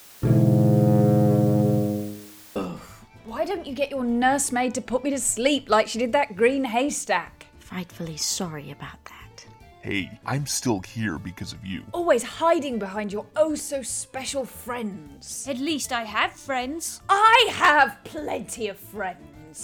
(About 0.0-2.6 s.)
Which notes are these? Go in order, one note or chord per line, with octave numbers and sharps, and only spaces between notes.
G#2 B2 D3 E3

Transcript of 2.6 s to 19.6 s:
Why don't you get your nursemaid to put me to sleep like she did that green haystack? Frightfully sorry about that. Hey, I'm still here because of you. Always hiding behind your oh so special friends. At least I have friends. I have plenty of friends.